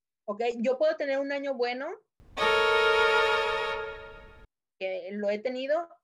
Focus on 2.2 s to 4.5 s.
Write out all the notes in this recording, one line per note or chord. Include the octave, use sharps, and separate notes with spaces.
A4 A#4 C#5 D#5